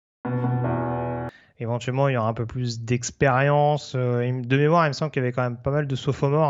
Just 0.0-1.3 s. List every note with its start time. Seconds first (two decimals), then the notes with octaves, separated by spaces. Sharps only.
0.25 B2
0.44 B2
0.64 E2